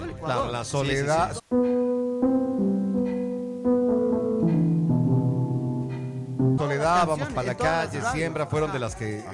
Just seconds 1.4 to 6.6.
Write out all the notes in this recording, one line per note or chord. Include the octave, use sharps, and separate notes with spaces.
B3
C4
G3
B3
B3
A3
A3
E3
D3
B2
C3
C3